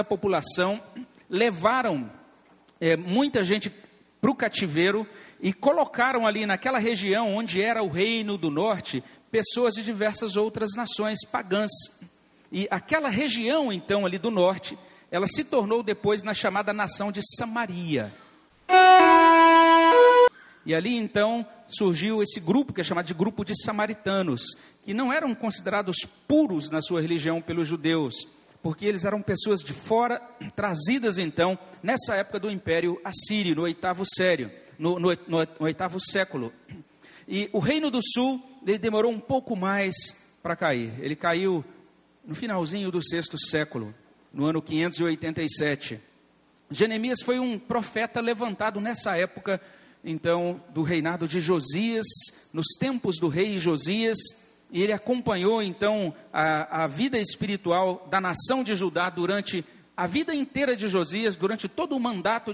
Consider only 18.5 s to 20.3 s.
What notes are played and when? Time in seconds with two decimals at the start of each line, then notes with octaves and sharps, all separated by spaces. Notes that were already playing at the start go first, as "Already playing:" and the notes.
18.70 F#4
18.99 E4
19.91 B4